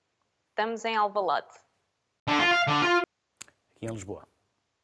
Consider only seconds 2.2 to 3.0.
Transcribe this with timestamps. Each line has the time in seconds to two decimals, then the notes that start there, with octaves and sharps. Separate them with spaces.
2.28 D3
2.39 F4
2.51 F5
2.67 D3
2.82 F4